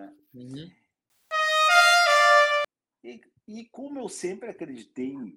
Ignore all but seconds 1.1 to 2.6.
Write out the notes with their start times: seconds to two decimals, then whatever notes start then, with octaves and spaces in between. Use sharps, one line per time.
1.32 D#5
1.69 F5
2.07 D5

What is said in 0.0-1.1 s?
né? Uhum.